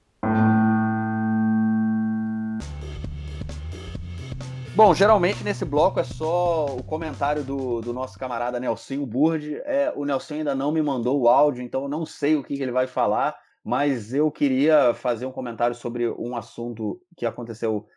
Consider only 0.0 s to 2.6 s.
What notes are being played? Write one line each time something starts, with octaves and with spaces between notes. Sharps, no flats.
A2